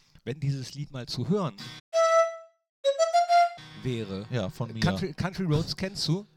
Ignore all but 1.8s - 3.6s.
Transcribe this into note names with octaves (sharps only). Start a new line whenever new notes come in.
E5
C#5
E5
F5
F5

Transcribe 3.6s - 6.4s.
wäre. Ja, von mir. Country, Country Roads kennst du?